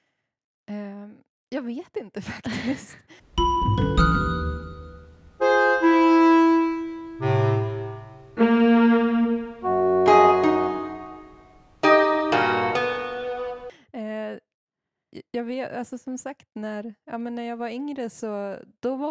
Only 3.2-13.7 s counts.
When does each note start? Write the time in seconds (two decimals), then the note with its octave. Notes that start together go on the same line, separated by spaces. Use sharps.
3.38 F4 B5
3.62 G#2 B3
3.78 D3 C#4 B4
3.98 E3 D#6 F6 F#6
4.14 D#2
5.41 F4 G#4 C5
5.82 E4
7.21 A2 C3
8.38 A#3
9.63 F#2 F#4
10.06 F2 G#4 D#5
10.43 D#4
11.83 D#4 G4 D#5
12.32 G2 A#2 A#3 F#4
12.75 B3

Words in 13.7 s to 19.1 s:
eh, jag vet, alltså som sagt, när, ja, men när jag var yngre så då var